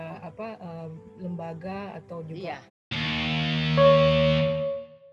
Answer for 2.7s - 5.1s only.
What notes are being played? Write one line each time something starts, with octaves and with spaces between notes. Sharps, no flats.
D#2
C#5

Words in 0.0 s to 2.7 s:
apa uh, lembaga atau juga yeah.